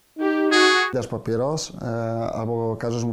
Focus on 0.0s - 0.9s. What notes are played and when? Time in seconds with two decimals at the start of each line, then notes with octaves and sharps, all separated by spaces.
0.19 D#4 G4
0.52 F#4 G#4